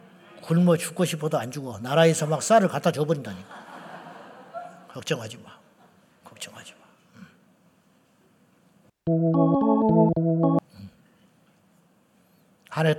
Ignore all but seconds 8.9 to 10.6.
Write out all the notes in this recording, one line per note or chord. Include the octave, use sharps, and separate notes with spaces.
E3
C#4
A3
E3
E3
C#4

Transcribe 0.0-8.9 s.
굶어 죽고 싶어도 안 죽어. 나라에서 막 쌀을 갖다 줘버린다니까. 걱정하지 마. 걱정하지 마.